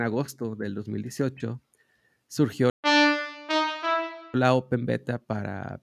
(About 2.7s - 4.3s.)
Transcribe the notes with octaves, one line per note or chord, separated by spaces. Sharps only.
D4
D#4
E4